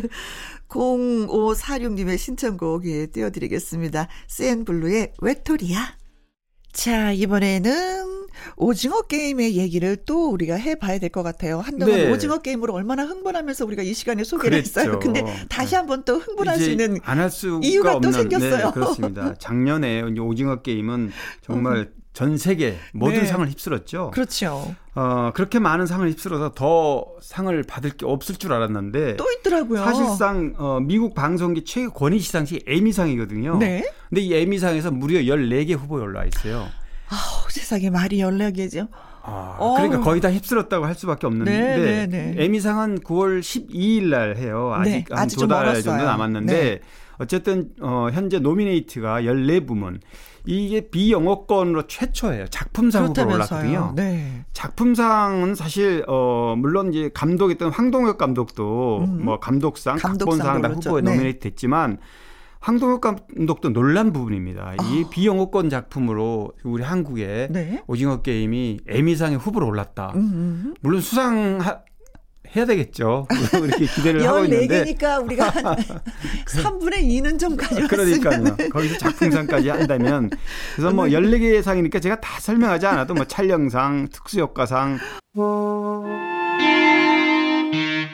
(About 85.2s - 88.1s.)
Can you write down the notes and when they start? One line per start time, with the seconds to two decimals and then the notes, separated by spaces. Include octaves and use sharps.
85.36 G#3
86.07 F4 A5
86.60 C4 D#4
87.73 D#3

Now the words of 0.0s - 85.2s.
0546님의 신청곡 예, 띄워드리겠습니다. 센 블루의 외톨이야. 자, 이번에는 오징어 게임의 얘기를 또 우리가 해봐야 될것 같아요. 한동안 네. 오징어 게임으로 얼마나 흥분하면서 우리가 이 시간에 소개를 그랬죠. 했어요. 근데 다시 한번 또 흥분할 수 있는 안할 이유가 없는, 또 생겼어요. 네, 그렇습니다. 작년에 오징어 게임은 정말 전 세계 모든 네. 상을 휩쓸었죠. 그렇죠. 어, 그렇게 많은 상을 휩쓸어서 더 상을 받을 게 없을 줄 알았는데 또 있더라고요. 사실상 어, 미국 방송기 최고 권위 시상식 에미상이거든요. 네. 근데 이 에미상에서 무려 14개 후보에 올라와 있어요. 아우, 세상에 말이 14개죠. 아, 그러니까 거의 다 휩쓸었다고 할 수밖에 없는데 네, 네, 네. 에미상은 9월 12일 날 해요. 아직 네, 한두달 정도 남았는데 네. 어쨌든 어 현재 노미네이트가 14부문. 이게 비영어권으로 최초예요. 작품상 으로 올랐거든요. 네. 작품상은 사실 어 물론 이제 감독했던 황동혁 감독도 음. 뭐 감독상, 각본상 다 후보에 네. 노미네이트 됐지만 황동혁 감독도 놀란 부분입니다. 어. 이 아. 비영어권 작품으로 우리 한국의 네. 오징어 게임이 에미상에 후보로 올랐다. 음음. 물론 수상 해야 되겠죠. 이렇게 기대를 하고 있는데. 14개니까 우리가 한 3분의 2는 좀 가져왔으면. 그러니까요. 거기서 작품상까지 한다면. 그래서 뭐 14개 상이니까 제가 다 설명하지 않아도 뭐 촬영상, 특수효과상,